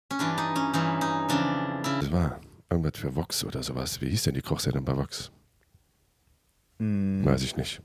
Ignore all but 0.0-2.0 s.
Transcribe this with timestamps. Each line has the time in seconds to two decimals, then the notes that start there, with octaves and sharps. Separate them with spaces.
0.11 C#4
0.19 G2 E3 D4
0.38 D#4
0.56 C#4
0.73 G2 E3 D#4
1.01 D#4
1.29 F2 C#3 E3 D4
1.84 C#3 E4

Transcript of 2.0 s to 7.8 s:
es war. Irgendwas für Vox oder sowas. Wie hieß denn die Kochsendung bei Vox? Hm. Weiß ich nicht.